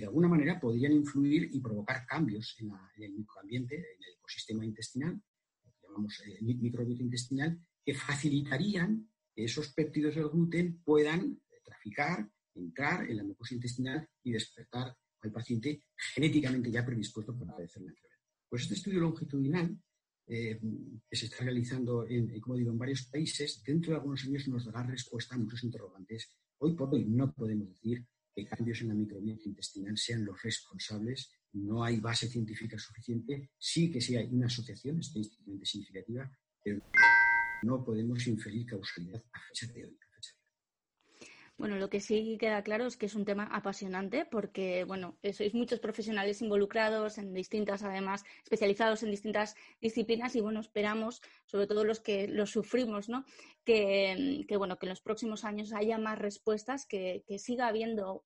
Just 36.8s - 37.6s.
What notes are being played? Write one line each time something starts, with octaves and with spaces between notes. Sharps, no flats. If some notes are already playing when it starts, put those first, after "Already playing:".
A#5 G6 B6 C7